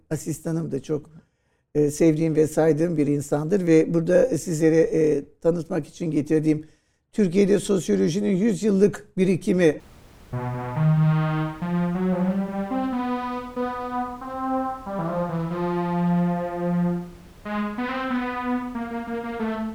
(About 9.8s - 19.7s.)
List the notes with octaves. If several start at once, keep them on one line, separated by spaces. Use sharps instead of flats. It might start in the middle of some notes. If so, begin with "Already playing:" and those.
B2
B2
D#3
D#3
F3
F#3
F3
F#3
G3
G3
C4
B3
B3
C4
G3
E3
F3
E3
F3
G#3
B3
C4
B3
A#3
A#3
A#3
A#3
A3